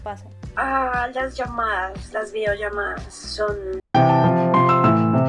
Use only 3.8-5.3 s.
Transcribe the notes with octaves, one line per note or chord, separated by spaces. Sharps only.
C3 E3 G5
A5
C3 F3
C3 F3 C6
E6
A2 E3 E6
C3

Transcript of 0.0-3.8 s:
pase? Ah, las llamadas, las videollamadas son,